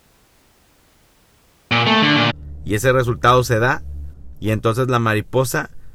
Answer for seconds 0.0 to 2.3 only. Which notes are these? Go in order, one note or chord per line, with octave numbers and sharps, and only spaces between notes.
A#2
A3
D3
A#2